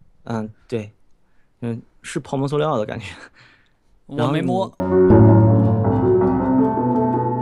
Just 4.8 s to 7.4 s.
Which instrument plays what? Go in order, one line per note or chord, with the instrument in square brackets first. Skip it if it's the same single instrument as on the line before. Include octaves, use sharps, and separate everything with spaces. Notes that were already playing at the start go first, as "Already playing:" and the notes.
Already playing: [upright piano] F#2
F#4
[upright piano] F#2 [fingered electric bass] A2
[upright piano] F#2
G1
G1
C2
F#3
C2
C3
A3
B2
A3
B2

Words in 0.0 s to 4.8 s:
嗯，对，嗯，是泡沫塑料的感觉。我没摸。